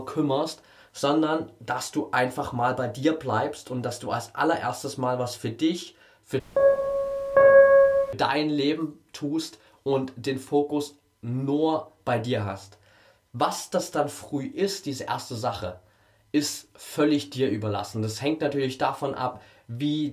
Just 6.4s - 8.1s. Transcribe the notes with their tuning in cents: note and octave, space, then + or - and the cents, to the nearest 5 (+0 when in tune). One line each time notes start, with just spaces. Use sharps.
C#5 -10
C#5 -15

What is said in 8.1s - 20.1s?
dein Leben tust und den Fokus nur bei dir hast. Was das dann früh ist, diese erste Sache, ist völlig dir überlassen. Das hängt natürlich davon ab, wie